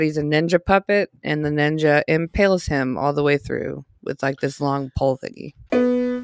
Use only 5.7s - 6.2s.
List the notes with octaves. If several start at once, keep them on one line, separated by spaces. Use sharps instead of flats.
B3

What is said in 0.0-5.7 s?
he's a ninja puppet and the ninja impales him all the way through with like this long pole thingy.